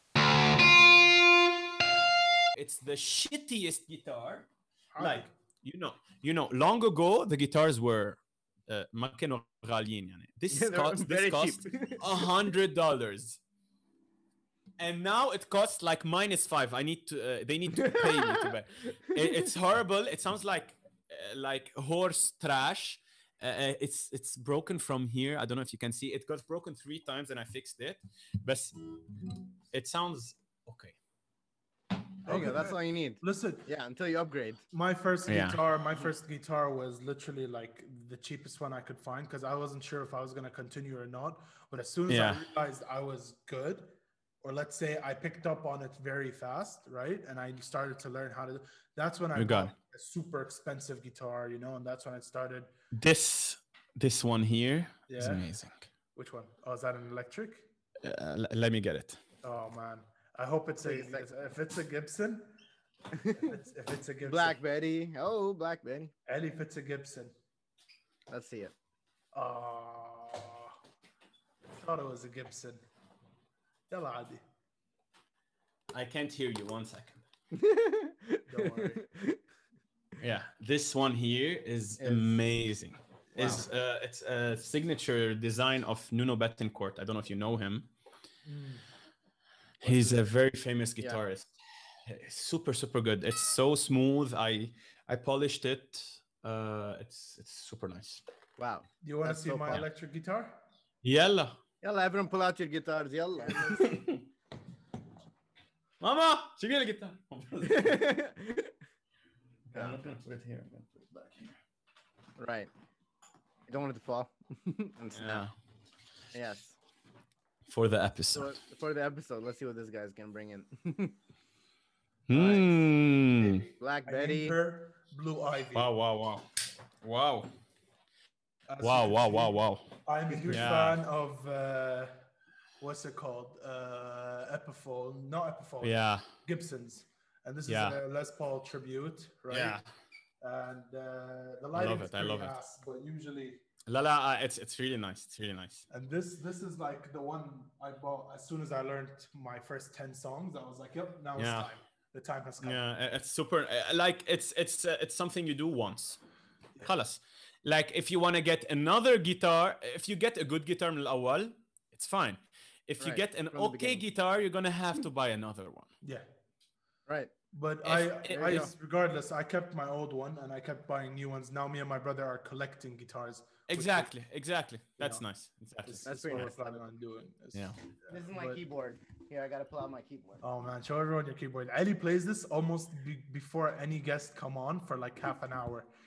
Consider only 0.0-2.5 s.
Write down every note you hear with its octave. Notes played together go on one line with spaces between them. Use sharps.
D2
F4
F5